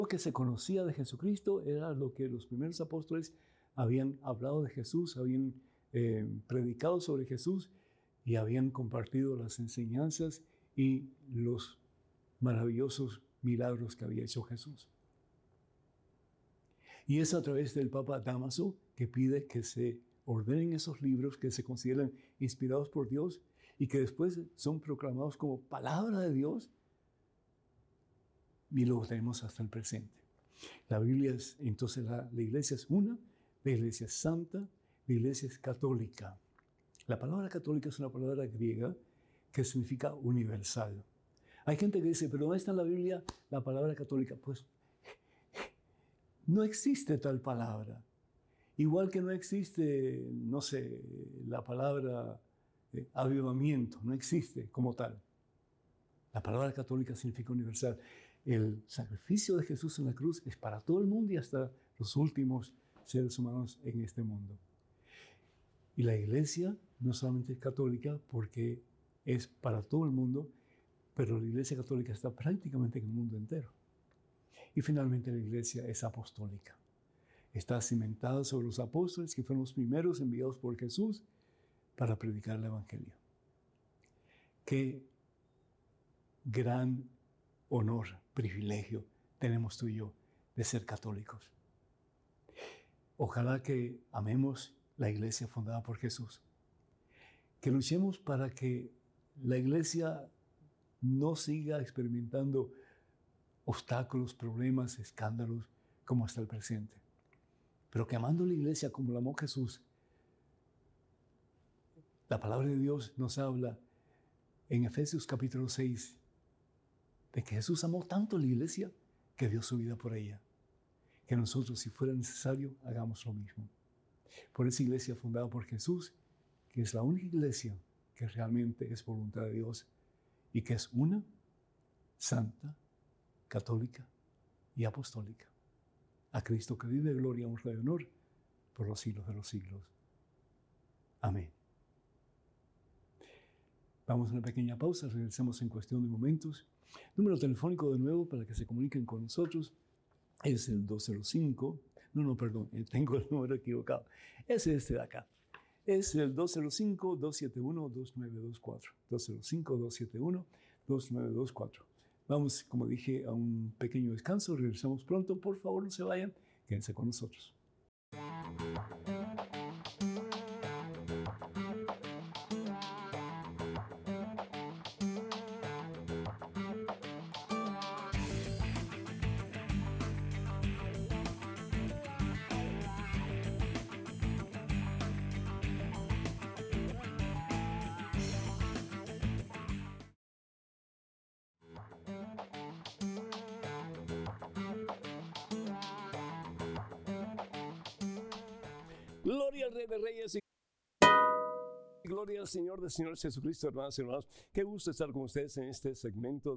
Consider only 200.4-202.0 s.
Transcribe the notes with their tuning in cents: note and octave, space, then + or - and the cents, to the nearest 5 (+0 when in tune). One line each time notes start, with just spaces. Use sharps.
B4 +0 D#5 +0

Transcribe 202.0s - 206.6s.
gloria al Señor de Señor Jesucristo, hermanas y hermanos. Qué gusto estar con ustedes en este segmento